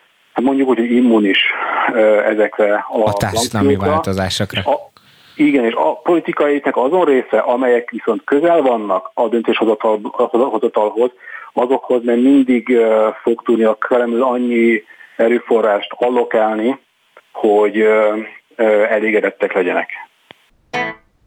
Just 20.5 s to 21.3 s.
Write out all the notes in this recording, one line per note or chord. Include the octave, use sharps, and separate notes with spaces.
A2 E3 A3 B3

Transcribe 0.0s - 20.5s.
hát mondjuk úgy, hogy immunis ezekre a, a társadalmi változásokra. A, igen, és a politikaiknek azon része, amelyek viszont közel vannak a döntéshozatalhoz, azokhoz nem mindig fog tudni a Kreml annyi erőforrást allokálni, hogy elégedettek legyenek.